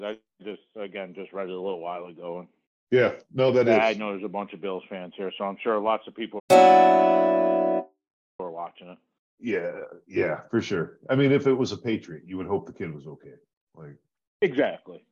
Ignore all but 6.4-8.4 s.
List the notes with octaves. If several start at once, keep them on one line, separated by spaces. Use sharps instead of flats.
F#3 A#3 B3 D4 E4